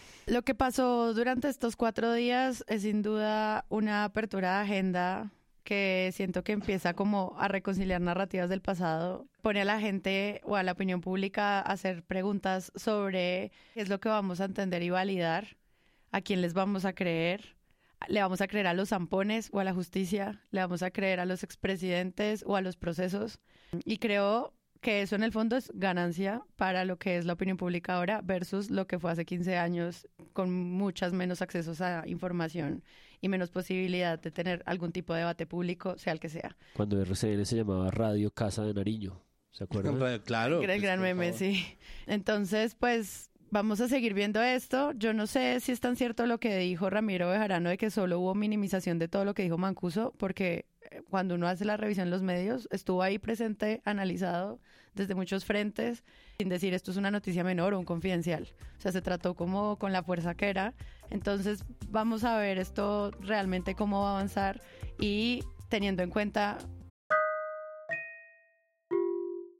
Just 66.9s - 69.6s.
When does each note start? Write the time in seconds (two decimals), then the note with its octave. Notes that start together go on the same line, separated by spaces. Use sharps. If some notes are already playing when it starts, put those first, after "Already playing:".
67.10 D#5 D#6 F#6 G6 B6
67.89 E5 A#6 D#7
68.91 F4 G4